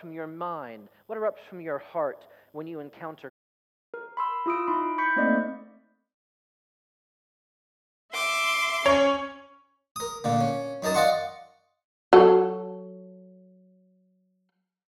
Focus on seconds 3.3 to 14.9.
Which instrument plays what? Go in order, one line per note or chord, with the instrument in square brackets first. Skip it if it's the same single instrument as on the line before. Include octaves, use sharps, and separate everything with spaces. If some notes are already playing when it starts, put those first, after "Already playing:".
[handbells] A#4
B5 C6 E6
E4 F4 D#6 E6 D7
D#4 E4 B5 C6
B5 C#6 G6 B6 C#7
A3 A#3 C4 D#4 D5 D#5
[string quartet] E5 C6 D6
[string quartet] C#4 [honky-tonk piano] C#5
[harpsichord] A#4 D#6
A#2 D3 A#3
C#4
F#2 D#4 A#4 A5 D#6
D5 D#5 F5 F#5 C6 C#6
[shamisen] F#3 A4